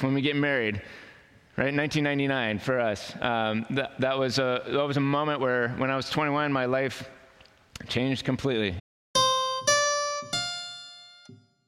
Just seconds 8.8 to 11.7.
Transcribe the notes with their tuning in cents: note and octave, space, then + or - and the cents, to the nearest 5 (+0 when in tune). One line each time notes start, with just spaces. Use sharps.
C5 -5
D5 -15
F5 +15